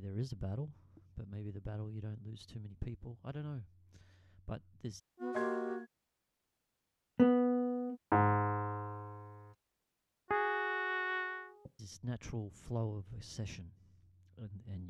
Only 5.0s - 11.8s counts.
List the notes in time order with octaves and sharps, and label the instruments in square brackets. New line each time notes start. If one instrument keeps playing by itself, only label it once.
[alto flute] B3 [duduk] F#4
[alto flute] A#3 [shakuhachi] G4 [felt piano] D#5 C6 G#6
[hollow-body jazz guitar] B3
[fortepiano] G#2
[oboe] F#4 [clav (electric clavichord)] G#4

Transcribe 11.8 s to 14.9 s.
this natural flow of accession, and, and